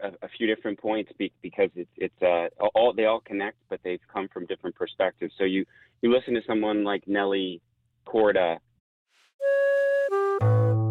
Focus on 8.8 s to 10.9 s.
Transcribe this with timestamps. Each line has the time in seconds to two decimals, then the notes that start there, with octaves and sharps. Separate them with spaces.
9.41 C#5
10.10 G4
10.41 A2 B4